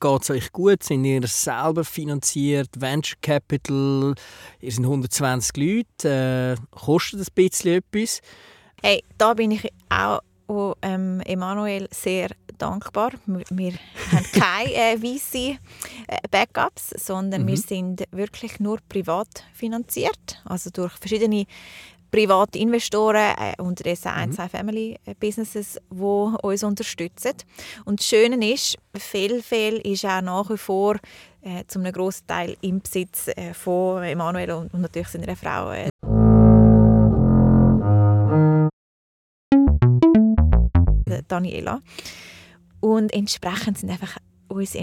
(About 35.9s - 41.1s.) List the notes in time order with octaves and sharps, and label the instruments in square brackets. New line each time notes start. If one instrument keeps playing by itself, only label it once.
[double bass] A1
F1
G#2
D#3
[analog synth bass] C#4
D2
B2
E4
A3
D#2
A#1
F2
G#1